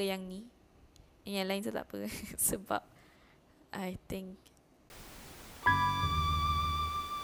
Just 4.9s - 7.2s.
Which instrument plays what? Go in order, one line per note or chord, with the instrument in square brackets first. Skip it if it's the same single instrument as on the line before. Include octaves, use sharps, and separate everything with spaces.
[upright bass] F#1 F#2 [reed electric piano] B5 G#6 [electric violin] D6
[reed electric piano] D#2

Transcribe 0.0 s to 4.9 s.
yang ni. Yang lain tu tak apa. Sebab, I think,